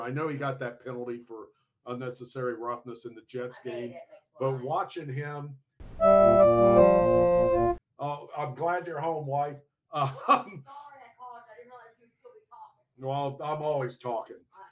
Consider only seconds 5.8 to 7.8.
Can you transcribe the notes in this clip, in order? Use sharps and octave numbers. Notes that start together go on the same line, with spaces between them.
G3 E5
A#2
A#2 D5
G3
F3 C5
A#2
F3
A#2
A#2 F4